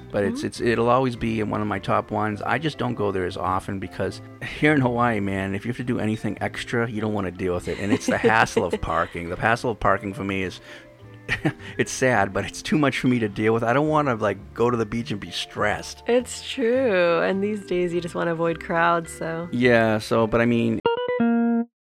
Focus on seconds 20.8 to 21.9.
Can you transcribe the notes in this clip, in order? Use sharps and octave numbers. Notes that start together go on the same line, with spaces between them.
A#4
B4
B4
A#3